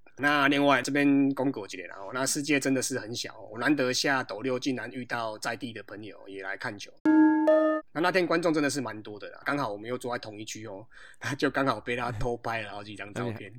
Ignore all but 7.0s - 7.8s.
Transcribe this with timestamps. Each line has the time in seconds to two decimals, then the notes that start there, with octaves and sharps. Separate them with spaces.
7.05 D#4
7.47 D#5